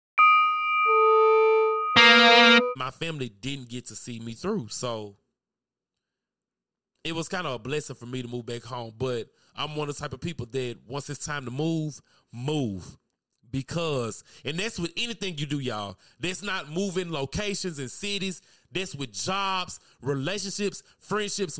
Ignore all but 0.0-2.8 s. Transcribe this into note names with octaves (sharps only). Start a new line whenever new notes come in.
D#6 D7
A4
A#3 B4